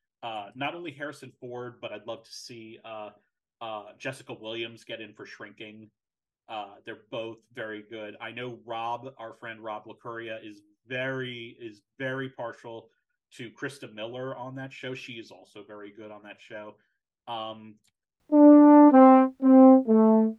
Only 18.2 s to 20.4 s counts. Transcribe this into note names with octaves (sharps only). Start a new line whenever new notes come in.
D4
C4
C4
A3